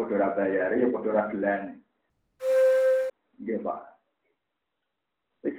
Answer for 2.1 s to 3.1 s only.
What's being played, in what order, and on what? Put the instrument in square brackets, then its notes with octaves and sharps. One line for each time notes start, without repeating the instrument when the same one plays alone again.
[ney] C5